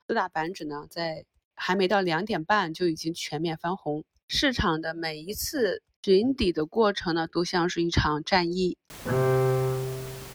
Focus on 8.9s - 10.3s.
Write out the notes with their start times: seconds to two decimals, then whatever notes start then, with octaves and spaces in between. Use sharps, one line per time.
9.06 C3